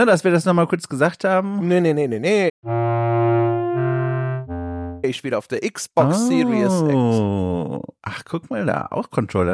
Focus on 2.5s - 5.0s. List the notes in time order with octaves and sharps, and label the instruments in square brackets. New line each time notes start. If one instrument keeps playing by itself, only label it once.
[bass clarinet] A#2 [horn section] F4
[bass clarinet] C3
F2